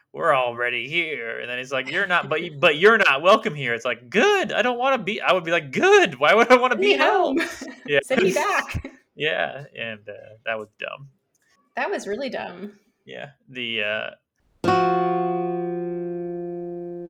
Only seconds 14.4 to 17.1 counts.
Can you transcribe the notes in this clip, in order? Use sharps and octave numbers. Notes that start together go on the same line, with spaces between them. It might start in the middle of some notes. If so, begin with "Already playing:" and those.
F3 F#4